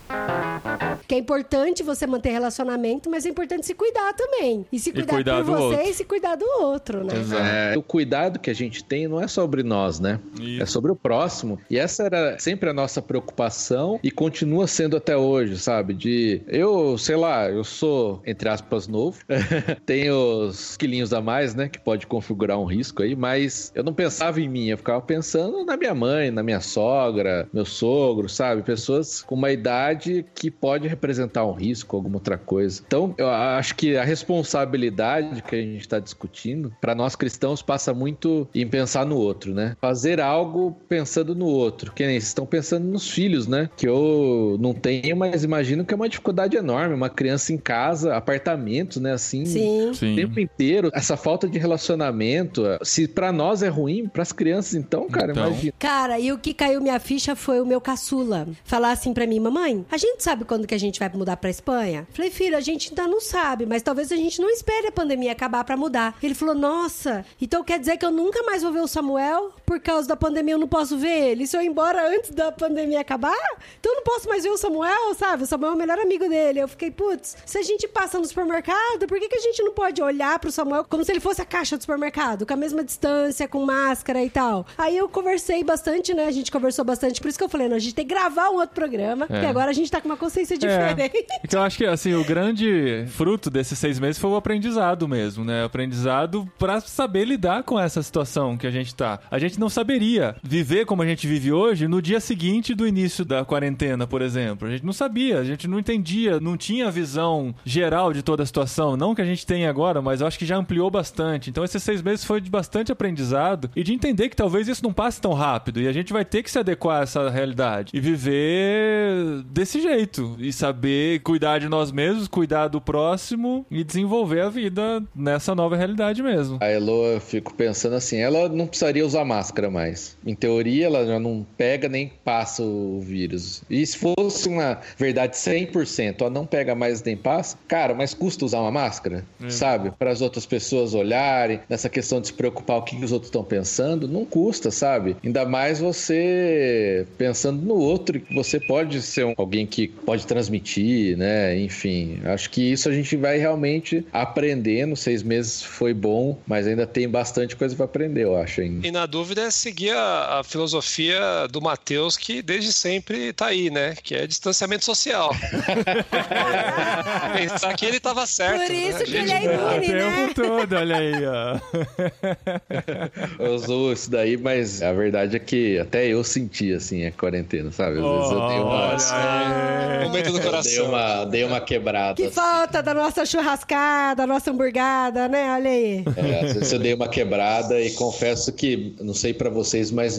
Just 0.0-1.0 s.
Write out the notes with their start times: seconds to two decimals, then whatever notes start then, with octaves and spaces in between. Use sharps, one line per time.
0.10 G#3 C4
0.28 C3 E3 F3 C5 F5
0.41 E3 G#4 C#5
0.65 A2 D4
0.80 E2 D3 E3 G5 A5 A#5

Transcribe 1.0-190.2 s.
que é importante você manter relacionamento, mas é importante se cuidar também. E se cuidar cuidar por do você outro. e se cuidar do outro, né? É, o cuidado que a gente tem não é sobre nós, né? Isso. É sobre o próximo. E essa era sempre a nossa preocupação e continua sendo até hoje, sabe? De eu, sei lá, eu sou, entre aspas, novo. Tenho os quilinhos a mais, né? Que pode configurar um risco aí, mas eu não pensava em mim, eu ficava pensando na minha mãe, na minha sogra, meu sogro, sabe? Pessoas com uma idade que pode representar um risco, alguma outra coisa. Então, eu acho que a responsabilidade que a gente está discutindo, para nós cristãos, passa muito em pensar no outro, né? Fazer algo pensando no outro. Que nem vocês estão pensando nos filhos, né? Que eu não tenho, mas imagino que é uma dificuldade enorme. Uma criança em casa, apartamentos, né? Assim, Sim. o Sim. tempo inteiro, essa falta de relacionamento. Se para nós é ruim, para as crianças, então, cara, Então. imagina. Cara, e o que caiu minha ficha foi o meu caçula. Falar assim pra mim, mamãe, a gente sabe quando que a gente vai mudar pra Espanha? Falei, filho, a gente ainda não sabe, mas talvez a gente não espere a pandemia acabar pra mudar. Ele falou, nossa, então quer dizer que eu nunca mais vou ver o Samuel? Por causa da pandemia eu não posso ver ele? Se eu ir embora antes da pandemia acabar? Então eu não posso mais ver o Samuel, sabe? O Samuel é o melhor amigo dele. Eu fiquei, putz, se a gente passa no supermercado, por que, que a gente não pode olhar pro Samuel como se ele fosse a caixa do supermercado, com a mesma distância, com máscara e tal? Aí eu conversei bastante, né? A gente conversou bastante, por isso que eu falei, não, a gente tem que gravar um outro programa, porque agora a gente tá com uma consciência diferente. Então, eu acho que assim, o grande fruto desses seis meses foi o aprendizado mesmo, né? O aprendizado pra saber lidar com essa situação que a gente tá. A gente não saberia viver como a gente vive hoje no dia seguinte do início da quarentena, por exemplo. A gente não sabia, a gente não entendia, não tinha a visão geral de toda a situação. Não que a gente tenha agora, mas eu acho que já ampliou bastante. Então, esses seis meses foi de bastante aprendizado e de entender que talvez isso não passe tão rápido e a gente vai ter que se adequar a essa realidade e viver desse jeito e saber cuidar de nós mesmos, cuidar do próximo e desenvolver a vida nessa nova realidade mesmo. A Elo, eu fico pensando assim, ela não precisaria usar máscara mais. Em teoria, ela já não pega nem passa o vírus. E se fosse uma verdade 100%, ela não pega mais nem passa, cara, mas custa usar uma máscara, sabe? Para as outras pessoas olharem, nessa questão de se preocupar o que os outros estão pensando, não custa, sabe? Ainda mais você pensando no outro, que você pode ser um- alguém que pode transmitir, né? Enfim, acho que isso a gente vai realmente aprendendo. Seis meses foi bom, mas ainda tem bastante coisa para aprender, eu acho ainda. E na dúvida é seguir a, a filosofia do Matheus, que desde sempre tá aí, né? Que é distanciamento social. Pensar que ele tava certo. Por isso né? que ele é O imune, né? tempo todo, olha aí, ó. Eu uso isso daí, mas a verdade é que até eu senti, assim, a quarentena, sabe? Às vezes eu dei uma... Olha aí. Momento do Eu dei coração. uma, dei uma quebrada. Que assim. falta da nossa churrascada, da nossa hamburgada, né? Olha aí. É, às vezes eu dei uma quebrada e confesso que, não sei pra vocês, mas